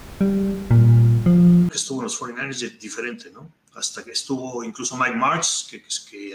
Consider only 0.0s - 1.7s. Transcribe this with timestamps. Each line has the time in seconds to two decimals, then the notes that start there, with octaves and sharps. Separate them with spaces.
0.21 G3
0.71 A#2
1.26 F3